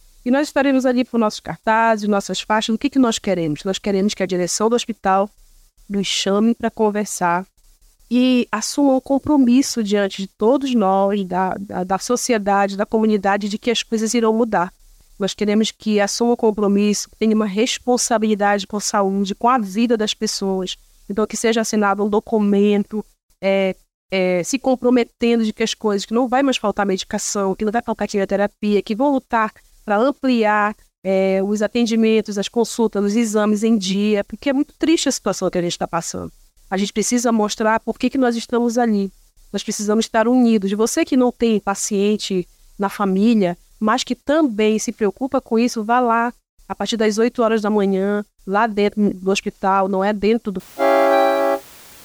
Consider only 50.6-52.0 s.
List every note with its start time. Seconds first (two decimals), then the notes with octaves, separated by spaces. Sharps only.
50.79 C#4 E4 G4 F5
51.10 G5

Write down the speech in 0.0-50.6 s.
E nós estaremos ali por nossos cartazes, nossas faixas. O que, que nós queremos? Nós queremos que a direção do hospital nos chame para conversar e assumam um compromisso diante de todos nós, da, da, da, sociedade, da comunidade, de que as coisas irão mudar. Nós queremos que assumam um compromisso, que tenham uma responsabilidade com a saúde, com a vida das pessoas. Então, que seja assinado um documento é, é, se comprometendo de que as coisas, que não vai mais faltar medicação, que não vai faltar quimioterapia, que vão lutar para ampliar é, os atendimentos, as consultas, os exames em dia, porque é muito triste a situação que a gente está passando. A gente precisa mostrar por que, que nós estamos ali. Nós precisamos estar unidos. Você que não tem paciente na família, mas que também se preocupa com isso, vá lá a partir das 8 horas da manhã, lá dentro do hospital, não é dentro do